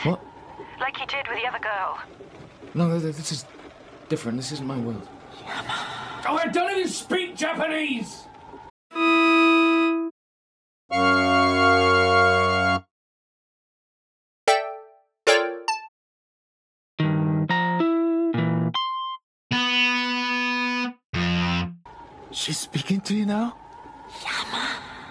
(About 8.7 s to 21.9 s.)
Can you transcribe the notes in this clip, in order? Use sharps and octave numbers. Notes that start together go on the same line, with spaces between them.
E4 D#6
F#2 F5 C#6 F6
A4 D5 E5 G5
F4 A4 A#4 C#5 D5 G5
A5
G2 D#3
F3 A#5
E4
A#2 E3
C6
B3
F2